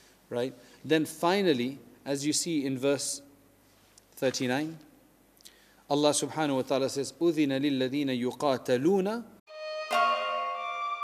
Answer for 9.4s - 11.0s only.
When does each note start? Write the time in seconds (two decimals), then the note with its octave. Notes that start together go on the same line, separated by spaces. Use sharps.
9.52 D#5
9.91 C5 F5 C#6
10.56 D6